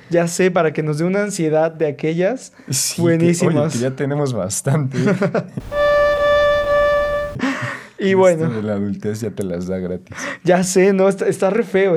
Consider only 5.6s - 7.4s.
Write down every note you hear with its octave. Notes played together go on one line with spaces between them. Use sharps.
D5
D5
D5